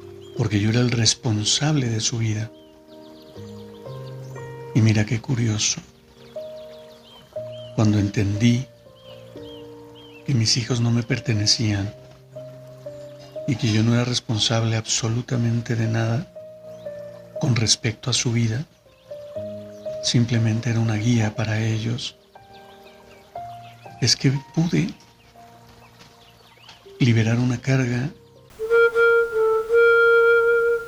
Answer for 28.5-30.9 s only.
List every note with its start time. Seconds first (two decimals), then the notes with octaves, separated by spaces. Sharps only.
28.58 A4
28.68 A#4
28.93 A#4
29.30 A4
29.69 A#4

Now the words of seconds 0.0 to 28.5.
porque yo era el responsable de su vida. Y mira qué curioso. Cuando entendí que mis hijos no me pertenecían y que yo no era responsable absolutamente de nada con respecto a su vida, simplemente era una guía para ellos, es que pude liberar una carga